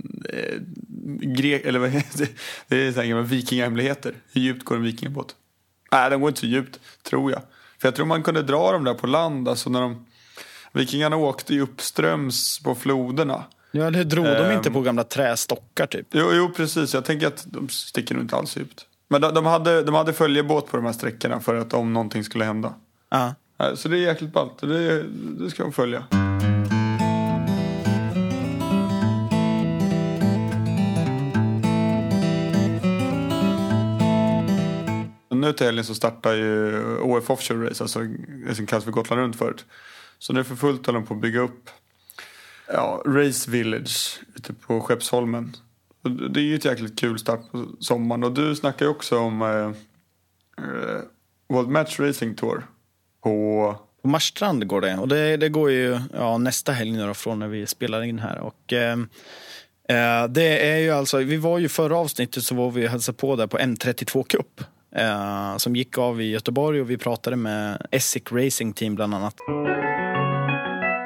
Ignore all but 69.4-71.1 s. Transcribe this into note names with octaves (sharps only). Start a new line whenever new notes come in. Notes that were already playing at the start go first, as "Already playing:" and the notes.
Already playing: B4
D3
C#4 F#4
G#4
B3 A4
F#3
C#3 C#5
B3
C#4 G#5
F#3 G#5
B3 E5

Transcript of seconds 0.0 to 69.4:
Eh, grek, eller vad heter det? Det är så här vikingahemligheter. Hur djupt går en vikingabåt? Nej, den går inte så djupt, tror jag. För jag tror man kunde dra dem där på land. Alltså när de... Vikingarna åkte ju uppströms på floderna. Ja, eller drog de Ehm. inte på gamla trästockar typ? Jo, jo, precis. Jag tänker att de sticker nog inte alls djupt. Men de, de, hade, de hade följebåt på de här sträckorna för att om någonting skulle hända. Ja. Så det är jäkligt ballt. Det, det ska man följa. Nu till helgen så startar ju OF Offshore Race, alltså det som kallas för Gotland runt förut. Så nu för fullt håller de på att bygga upp ja, Race Village ute på Skeppsholmen. Det är ju ett jäkligt kul start på sommaren och du snackar ju också om eh, eh, World Match Racing Tour på på Marstrand går det och det, det går ju ja, nästa helg nu då, från när vi spelar in här. Och, eh, eh det är ju alltså, vi var ju förra avsnittet så var vi och hälsade på där på M32 Cup. Eh, som gick av i Göteborg och vi pratade med Essic Racing Team bland annat